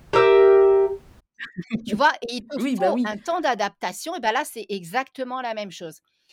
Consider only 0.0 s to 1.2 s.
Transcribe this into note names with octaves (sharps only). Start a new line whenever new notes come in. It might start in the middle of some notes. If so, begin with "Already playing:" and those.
G4 A#4 E5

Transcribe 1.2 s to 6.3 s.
tu vois, et il te faut bah un temps d'adaptation, et ben là, c'est exactement la même chose.